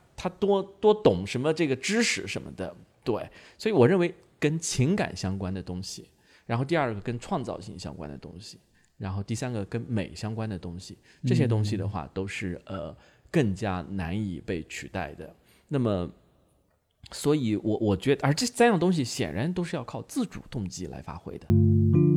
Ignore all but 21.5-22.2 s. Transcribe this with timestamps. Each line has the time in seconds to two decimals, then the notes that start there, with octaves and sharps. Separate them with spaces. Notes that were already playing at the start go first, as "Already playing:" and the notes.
Already playing: G2 D3 A3 F4
21.93 D3 F3 D4 F4